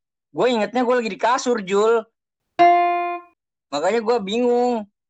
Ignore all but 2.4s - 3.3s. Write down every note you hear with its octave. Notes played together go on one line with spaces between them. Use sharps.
F4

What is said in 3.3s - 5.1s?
Makanya gua bingung.